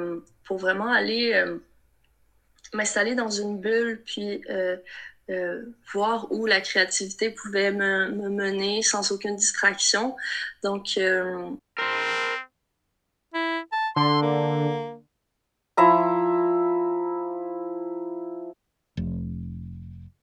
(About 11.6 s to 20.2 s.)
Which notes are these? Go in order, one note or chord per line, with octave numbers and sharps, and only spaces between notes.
C4 A#4 C5
E4
A5
D3 C6
A#3
F3 E4 E5 A#5
F1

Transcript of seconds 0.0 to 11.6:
pour vraiment aller m'installer dans une bulle, puis voir où la créativité pouvait me, me, mener sans aucune distraction. Donc,